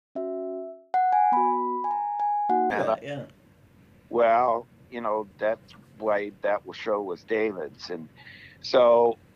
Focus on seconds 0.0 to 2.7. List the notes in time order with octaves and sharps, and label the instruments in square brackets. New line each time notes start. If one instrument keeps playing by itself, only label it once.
[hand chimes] C#4 F#4 E5
F#5
G#5
B3 F#4 B5
G#5
A#5
G#5
A#3 D#4 F#4 F#5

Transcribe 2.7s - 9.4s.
Yeah. that? Yeah. Well, you know, that's why that show was David's. And so